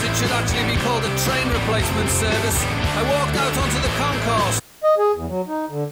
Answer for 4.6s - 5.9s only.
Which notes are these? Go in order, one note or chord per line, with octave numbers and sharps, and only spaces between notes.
D#5
G#4
E2
F#3
D#4
D3